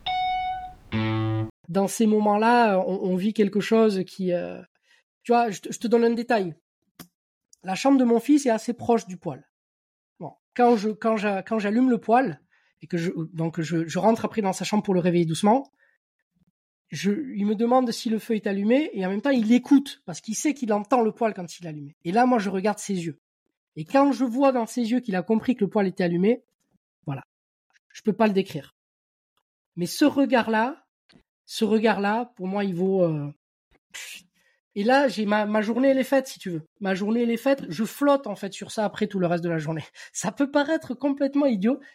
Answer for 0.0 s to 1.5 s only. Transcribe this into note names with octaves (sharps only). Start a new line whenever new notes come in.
F#5
A2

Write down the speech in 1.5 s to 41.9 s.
dans ces moments-là, on, vit quelque chose qui, euh, tu vois, je te, donne un détail. La chambre de mon fils est assez proche du poêle. Bon, quand je j'allume le poêle et que je rentre après dans sa chambre pour le réveiller doucement, je, il me demande si le feu est allumé et en même temps il écoute parce qu'il sait qu'il entend le poêle quand il est allumé. Et là, moi, je regarde ses yeux. Et quand je vois dans ses yeux qu'il a compris que le poêle était allumé, voilà, je peux pas le décrire. Mais ce regard-là, ce regard-là, pour moi, il vaut. Euh... Et là, j'ai ma, ma journée, elle est faite, si tu veux. Ma journée, elle est faite. Je flotte en fait sur ça après tout le reste de la journée. Ça peut paraître complètement idiot,